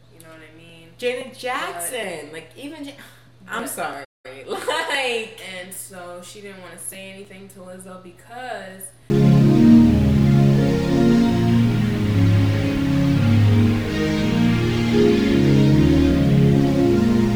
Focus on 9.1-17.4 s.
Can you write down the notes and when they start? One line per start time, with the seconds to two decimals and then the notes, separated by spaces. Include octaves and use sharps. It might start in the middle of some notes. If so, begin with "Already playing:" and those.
Already playing: C#3 F3 G#3 F4
9.37 A#2 A#3 D#4
9.73 D#2 C#3 G#3
10.10 F2 C#3 G#3 F4
10.48 F3 C#4 F4 A#4
10.85 F2 C#3 A#3 F4 A#4
11.22 A#2 F3 A#3
11.59 F2 D#3 G#3
11.96 G#2 F3 C#4
12.33 F2 D#3 G#3 C#4
12.71 C#3 F3 C#4
13.08 G#2 D#3 A#3
13.44 F2 D#3 G#3
13.82 D#3 G#3 D#4 A#4
14.18 A#2 F3 A#3
14.56 F2 D#3 A#3 F4 G#4
14.93 F2 F3 G#3 C#4 F4
15.30 C#3 G#3 D#4 A#4
15.67 D#2 D#3 C#4 F4
16.04 C#3 F3 G#3
16.41 F2 F3 C#4 F4
16.79 A#2 G#3 F4 A#4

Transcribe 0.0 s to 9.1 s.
you know what I mean. Janet Jackson, like even. Ja- I'm sorry, like And so she didn't want to say anything to Lizzo because